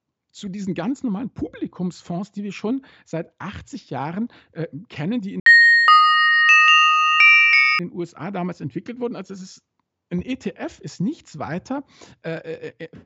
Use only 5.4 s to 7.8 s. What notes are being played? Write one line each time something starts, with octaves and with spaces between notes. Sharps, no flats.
A#6
D#6
E7
F7
D7
C#7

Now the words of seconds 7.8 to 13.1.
den USA damals entwickelt wurden. Also es ist ein ETF ist nichts weiter äh, äh, äh,